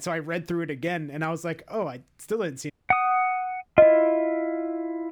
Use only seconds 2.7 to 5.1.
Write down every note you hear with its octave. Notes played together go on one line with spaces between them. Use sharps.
F#5 D#6
E4 F4 D#5